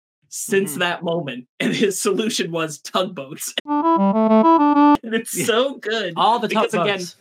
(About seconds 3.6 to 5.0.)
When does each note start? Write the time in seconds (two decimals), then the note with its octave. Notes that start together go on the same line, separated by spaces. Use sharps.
3.68 D4
3.83 E4
3.98 G3
4.13 A3
4.29 A3
4.43 E4
4.59 D4
4.74 D4